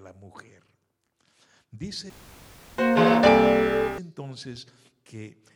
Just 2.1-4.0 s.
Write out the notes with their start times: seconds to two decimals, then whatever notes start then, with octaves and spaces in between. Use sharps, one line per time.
2.78 A#3 F#4 C5
2.95 D3 E3 F#3 G#4
3.23 C2 A4 D5 G#5 D7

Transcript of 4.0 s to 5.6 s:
entonces que